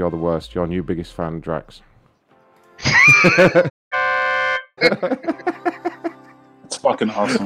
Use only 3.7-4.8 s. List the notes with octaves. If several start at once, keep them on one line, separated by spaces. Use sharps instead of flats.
C5 D5 F#5 C6